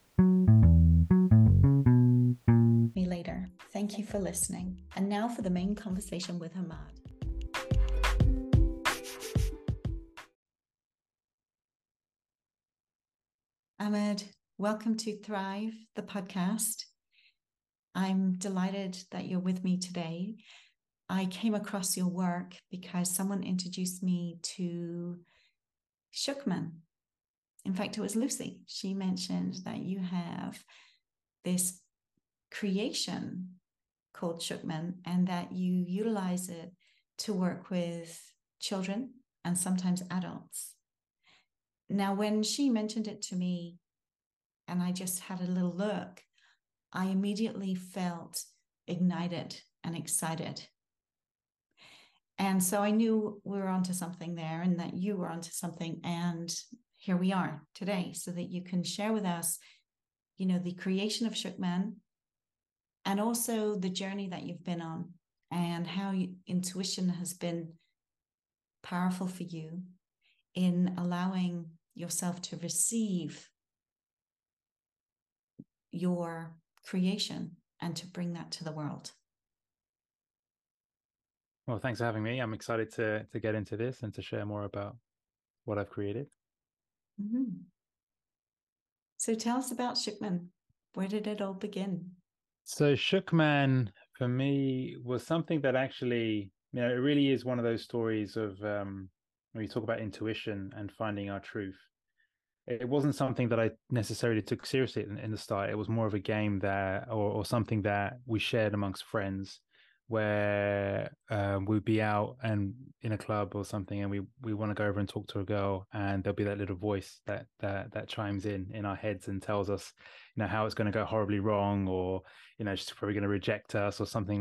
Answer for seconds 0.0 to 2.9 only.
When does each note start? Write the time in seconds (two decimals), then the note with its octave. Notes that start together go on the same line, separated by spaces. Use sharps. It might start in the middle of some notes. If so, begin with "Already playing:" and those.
0.19 F#3
0.48 A2
0.63 E2
1.11 F#3
1.31 A2
1.46 F#1
1.64 C#3
1.86 B2
2.48 A#2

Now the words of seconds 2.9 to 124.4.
me later. Thank you for listening. And now for the main conversation with Ahmad. Ahmad, welcome to Thrive, the podcast. I'm delighted that you're with me today. I came across your work because someone introduced me to Shookman. In fact, it was Lucy. She mentioned that you have this creation called Shookman and that you utilize it to work with children and sometimes adults. Now, when she mentioned it to me and I just had a little look, I immediately felt ignited and excited and so I knew we were onto something there and that you were onto something. And here we are today so that you can share with us, you know, the creation of Shookman and also the journey that you've been on and how you, intuition has been powerful for you in allowing yourself to receive your creation and to bring that to the world. Well, thanks for having me. I'm excited to to get into this and to share more about what I've created. Mm-hmm. So tell us about Shookman. Where did it all begin? So Shookman for me was something that actually, you know, it really is one of those stories of um, when we talk about intuition and finding our truth. It wasn't something that I necessarily took seriously in, in the start. It was more of a game that, or, or something that we shared amongst friends where um, we'd be out and in a club or something and we we want to go over and talk to a girl and there'll be that little voice that that that chimes in in our heads and tells us you know how it's going to go horribly wrong or you know she's probably going to reject us or something